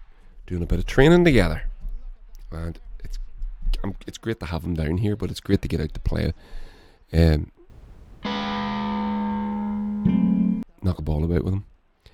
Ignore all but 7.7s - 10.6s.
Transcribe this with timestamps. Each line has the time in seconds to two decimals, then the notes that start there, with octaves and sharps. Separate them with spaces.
8.25 G#3 B4
10.05 F#3 A3 C4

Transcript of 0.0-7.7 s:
doing a bit of training together. And it's I'm, it's great to have him down here, but it's great to get out to play, um,